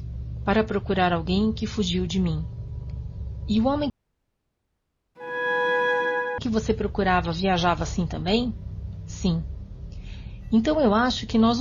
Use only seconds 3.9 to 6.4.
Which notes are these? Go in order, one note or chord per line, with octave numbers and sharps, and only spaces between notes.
B4 G#5